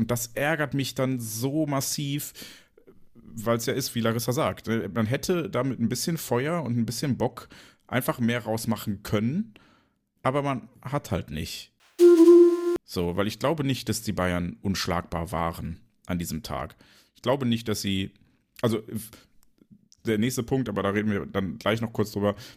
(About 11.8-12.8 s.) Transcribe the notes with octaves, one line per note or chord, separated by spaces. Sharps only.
F4
E4
F4